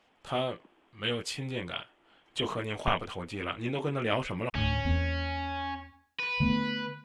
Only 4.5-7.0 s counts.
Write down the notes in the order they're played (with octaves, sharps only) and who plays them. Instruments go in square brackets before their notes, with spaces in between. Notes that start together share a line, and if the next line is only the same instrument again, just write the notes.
[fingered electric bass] D2 A2 [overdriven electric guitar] C#4
[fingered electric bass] E2 A#3 C4
[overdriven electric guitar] B4
[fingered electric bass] D3 A3 B3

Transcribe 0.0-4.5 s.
他没有亲近感。就和您话不投机了，您都跟他聊什么了？